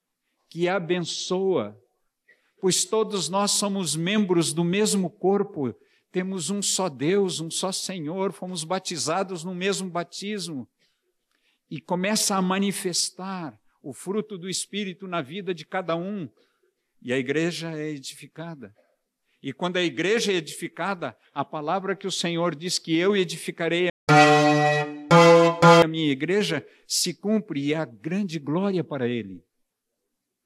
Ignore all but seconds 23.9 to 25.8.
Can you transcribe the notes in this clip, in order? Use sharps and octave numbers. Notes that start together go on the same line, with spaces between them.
D3
E3
E3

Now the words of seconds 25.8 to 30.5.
a minha igreja se cumpre e é a grande glória para Ele.